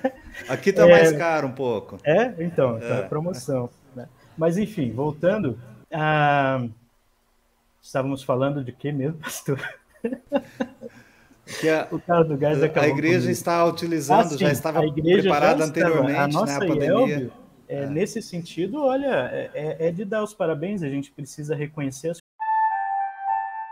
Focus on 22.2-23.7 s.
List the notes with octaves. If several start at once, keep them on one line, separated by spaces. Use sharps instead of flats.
A5
G5
G5
A5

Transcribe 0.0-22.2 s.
Aqui está é, mais caro um pouco. É, então, tá é. promoção. Né? Mas enfim, voltando. Ah, estávamos falando de quê mesmo, pastor? que a, o cara do gás a igreja comigo. está utilizando, ah, já estava preparada anteriormente, a nossa né, a pandemia. É. Nesse sentido, olha, é, é, é, de dar os parabéns, a gente precisa reconhecer as